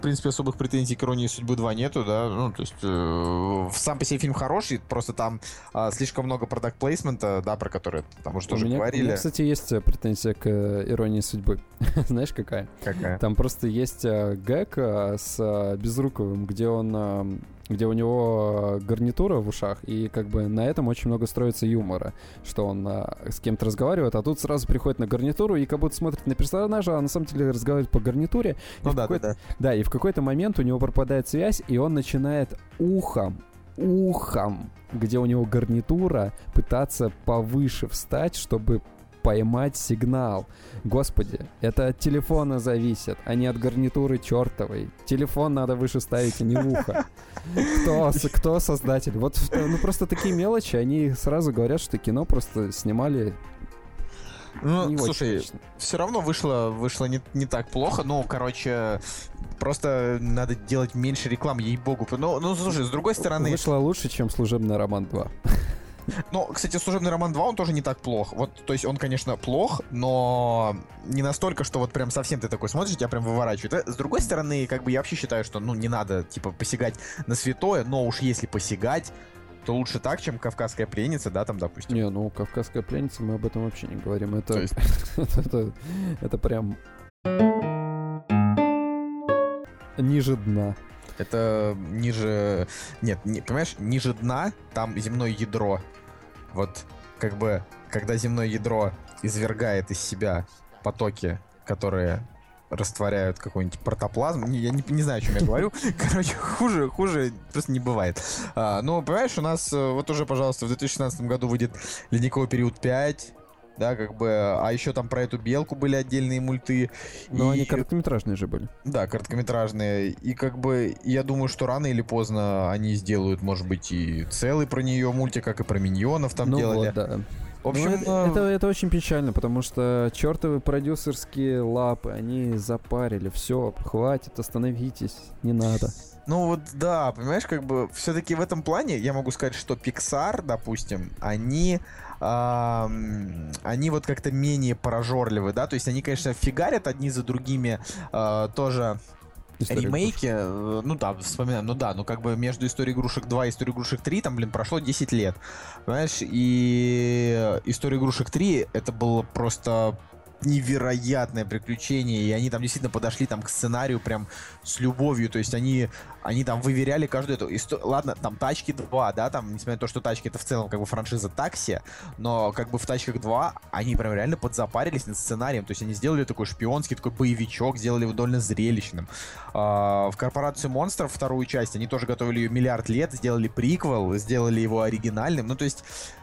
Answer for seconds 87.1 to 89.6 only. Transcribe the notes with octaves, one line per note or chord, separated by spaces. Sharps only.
F#3
A3
D#3
G#2
D4
C#5